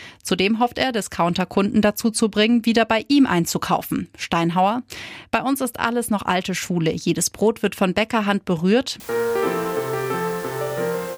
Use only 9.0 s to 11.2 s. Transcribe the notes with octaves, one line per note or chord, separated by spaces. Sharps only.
A#2 A#4
G4
F3 C4 E4 A4
C3 A4
G4
F3 C4 A4
C3 A4
D5
F3 C4 A#4
C5